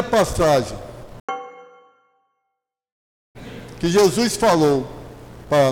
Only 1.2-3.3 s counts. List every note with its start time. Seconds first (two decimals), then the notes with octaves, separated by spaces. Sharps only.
1.29 B4 G5 C#6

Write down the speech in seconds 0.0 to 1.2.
passagem